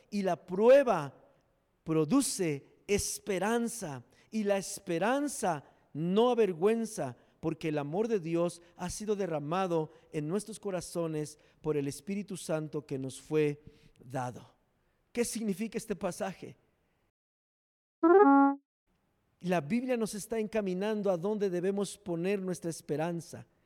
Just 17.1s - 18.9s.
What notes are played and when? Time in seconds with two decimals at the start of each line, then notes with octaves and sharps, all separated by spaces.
18.03 E4
18.08 F4
18.14 G4
18.19 G#4
18.24 C#4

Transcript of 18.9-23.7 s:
La Biblia nos está encaminando a dónde debemos poner nuestra esperanza.